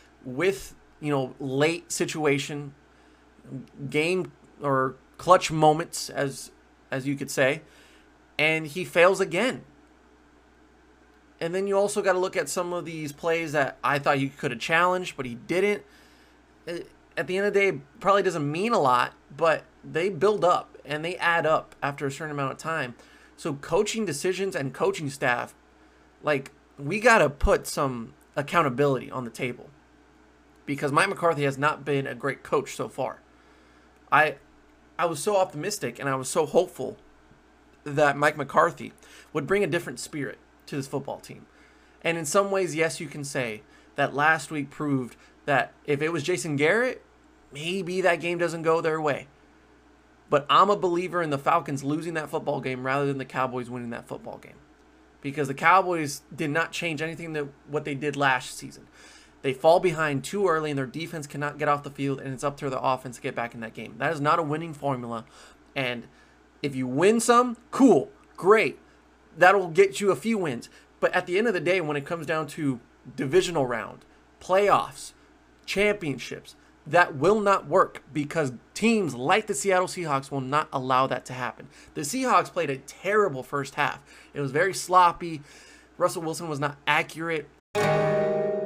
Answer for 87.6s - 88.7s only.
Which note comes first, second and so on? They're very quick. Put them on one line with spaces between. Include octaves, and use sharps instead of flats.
G#3 F#4 D#3 G3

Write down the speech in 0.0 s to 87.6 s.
with you know late situation, game or clutch moments as as you could say, and he fails again. And then you also got to look at some of these plays that I thought he could have challenged, but he didn't. Uh, at the end of the day, probably doesn't mean a lot, but they build up and they add up after a certain amount of time. So coaching decisions and coaching staff, like we got to put some accountability on the table because Mike McCarthy has not been a great coach so far. I I was so optimistic and I was so hopeful that Mike McCarthy would bring a different spirit to this football team. And in some ways, yes, you can say that last week proved that if it was Jason Garrett, maybe that game doesn't go their way. But I'm a believer in the Falcons losing that football game rather than the Cowboys winning that football game. Because the Cowboys did not change anything that what they did last season. They fall behind too early and their defense cannot get off the field and it's up to the offense to get back in that game. That is not a winning formula. And if you win some, cool, great that'll get you a few wins. But at the end of the day, when it comes down to divisional round, playoffs, championships, that will not work because teams like the Seattle Seahawks will not allow that to happen. The Seahawks played a terrible first half. It was very sloppy. Russell Wilson was not accurate.